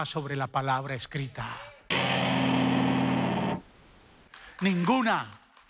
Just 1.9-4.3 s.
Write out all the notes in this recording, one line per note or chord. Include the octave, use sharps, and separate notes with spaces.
F#2 C3